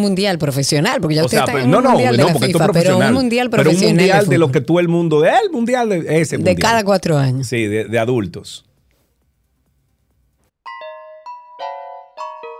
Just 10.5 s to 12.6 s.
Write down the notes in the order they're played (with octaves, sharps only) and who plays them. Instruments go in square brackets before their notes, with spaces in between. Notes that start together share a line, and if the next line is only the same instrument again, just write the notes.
[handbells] A#5 C6 B6
D#5
B5
C5 C#5 F5 F#5 A5 B5
D#5 A#5 B5 C#6
A#4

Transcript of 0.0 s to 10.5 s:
mundial profesional, porque ya O usted sea, está en no, un no, mundial de no, la porque esto es FIFA, pero profesional. un mundial Pero un profesional. mundial de de lo que todo el mundo, el mundial de ese De mundial. cada cuatro años. Sí, de, de adultos.